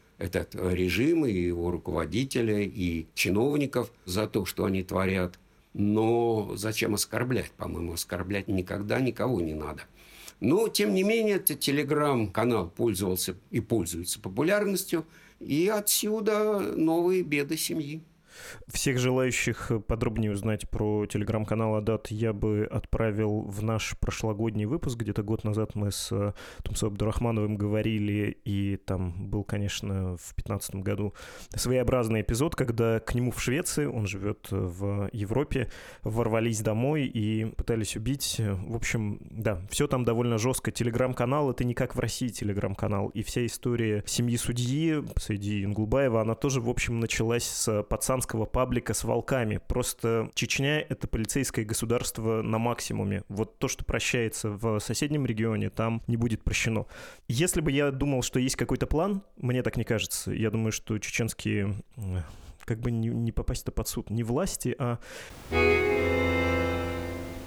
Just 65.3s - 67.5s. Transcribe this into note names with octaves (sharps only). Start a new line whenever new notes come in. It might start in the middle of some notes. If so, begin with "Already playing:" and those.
E2 F#4 G#4
F2 E3 C4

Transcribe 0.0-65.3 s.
этот режим, и его руководителя, и чиновников за то, что они творят. Но зачем оскорблять? По-моему, оскорблять никогда никого не надо. Но, тем не менее, этот телеграм-канал пользовался и пользуется популярностью, и отсюда новые беды семьи. Всех желающих подробнее узнать про телеграм-канал Адат я бы отправил в наш прошлогодний выпуск. Где-то год назад мы с э, Тумсо Абдурахмановым говорили, и там был, конечно, в 2015 году своеобразный эпизод, когда к нему в Швеции, он живет в Европе, ворвались домой и пытались убить. В общем, да, все там довольно жестко. Телеграм-канал— это не как в России телеграм-канал. И вся история семьи судьи, Саиди Ингулбаева, она тоже, в общем, началась с пацанского американского паблика с волками. Просто Чечня— это полицейское государство на максимуме. Вот то, что прощается в соседнем регионе, там не будет прощено. Если бы я думал, что есть какой-то план, мне так не кажется. Я думаю, что чеченские как бы не, не попасть-то под суд не власти, а